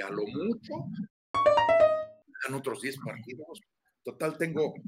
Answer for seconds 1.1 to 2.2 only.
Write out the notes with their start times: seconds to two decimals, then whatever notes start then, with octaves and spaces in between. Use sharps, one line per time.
1.34 C#6
1.46 D5
1.57 A#5
1.69 E5
1.80 D#5